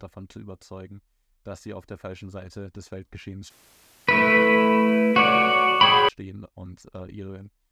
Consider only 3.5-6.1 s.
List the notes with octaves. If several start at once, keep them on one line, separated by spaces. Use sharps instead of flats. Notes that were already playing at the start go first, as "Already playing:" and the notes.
A3 E4 B4
F#4 C#5 D5
F#4 G#4 C#5 G5 B5